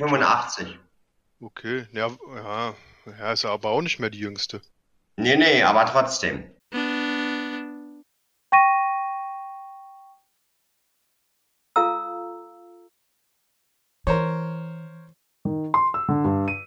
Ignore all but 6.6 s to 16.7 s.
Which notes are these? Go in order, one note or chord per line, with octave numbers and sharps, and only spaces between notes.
B3 D4
G5 C#6 A#6 D#7
F4 A4 F5 A#5 E6
E3 A#4 C5 C#5
D#3
C6
E6
D3
G2
D#7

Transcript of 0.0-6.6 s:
85. Okay, ja, ja, ja, ist ja aber auch nicht mehr die jüngste. Nee, nee, aber trotzdem.